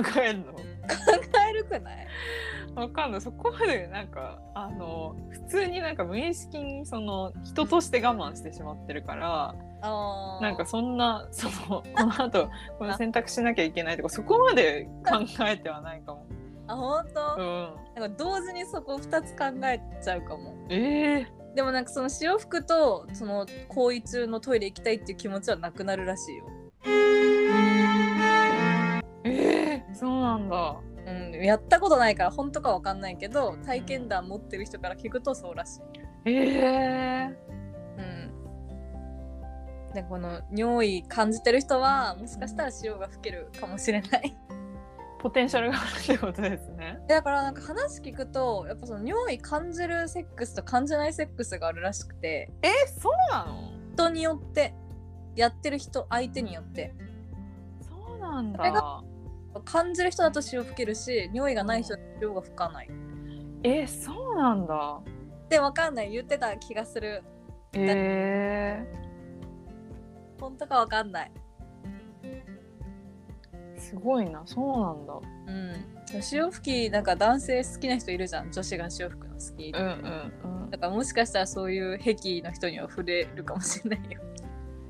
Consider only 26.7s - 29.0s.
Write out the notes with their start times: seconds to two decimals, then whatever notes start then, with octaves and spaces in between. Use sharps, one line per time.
26.83 C4 G#4
27.46 G#3 A4
28.15 D#4 A4
28.53 F3 A#3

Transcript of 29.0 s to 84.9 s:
ええそうなんだ。うん、やったことないから本当かわかんないけど体験談持ってる人から聞くとそうらしい。ええうん。でこの尿意感じてる人はもしかしたら潮が吹けるかもしれない。ポテンシャルがあるってことですね。だからなんか話聞くとやっぱその尿意感じるセックスと感じないセックスがあるらしくてえそうなの？人によってやってる人相手によってそうなんそれだ。感じる人だと潮吹けるし尿意がない人は潮が吹かない。えそうなんだ。でわかんない。言ってた気がする。え本当かわかんない。えすごいな。そうなんだ。うん、潮吹きなんか男性好きな人いるじゃん。女子が潮吹くの好き、うんうんうん。だからもしかしたらそういう癖の人には触れるかもしれないよ。